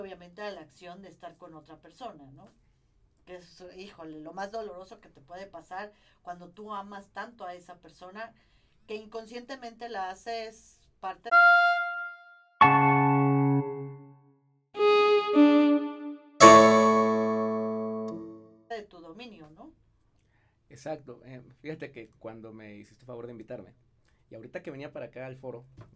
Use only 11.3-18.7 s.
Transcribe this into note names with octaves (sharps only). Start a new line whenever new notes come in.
F5
C#3 F#5 A5 C#6
G#4
D4
A2 C#5 D5 E5